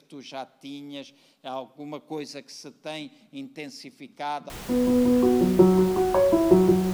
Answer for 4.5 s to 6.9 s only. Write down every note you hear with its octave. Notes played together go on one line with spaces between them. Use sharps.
B3
B3
B3
F#4
F#3
F#3
F#4
F#4
C#5
E4
F#3
F#3